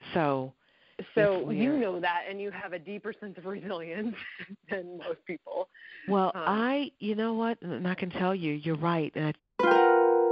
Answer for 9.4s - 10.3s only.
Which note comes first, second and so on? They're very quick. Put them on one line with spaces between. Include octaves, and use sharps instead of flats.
B4 F4 G5 A#4 F#5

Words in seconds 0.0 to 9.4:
So so you know that and you have a deeper sense of resilience than most people well um, i you know what and i can tell you you're right and i